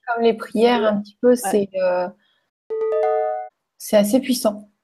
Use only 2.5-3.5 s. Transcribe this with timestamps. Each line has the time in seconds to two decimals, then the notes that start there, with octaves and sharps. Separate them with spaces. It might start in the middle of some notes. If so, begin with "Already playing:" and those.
2.70 A4
2.81 A4
2.92 D#5
3.03 F#5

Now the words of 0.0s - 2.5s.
comme les prières, un petit peu, c'est euh,